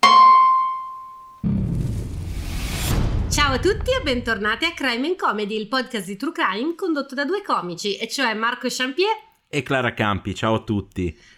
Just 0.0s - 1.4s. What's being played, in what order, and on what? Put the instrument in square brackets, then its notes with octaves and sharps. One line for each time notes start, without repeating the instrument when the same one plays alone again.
[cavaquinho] C6 C#6